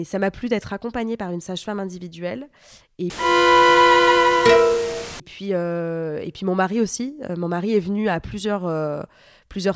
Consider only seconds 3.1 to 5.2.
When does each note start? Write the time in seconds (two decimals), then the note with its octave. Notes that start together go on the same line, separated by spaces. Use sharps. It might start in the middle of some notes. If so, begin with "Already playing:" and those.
3.22 F4 B4 B5
4.46 A#4 E5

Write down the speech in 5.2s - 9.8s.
puis, et puis mon mari aussi. mon mari est venu à plusieurs, plusieurs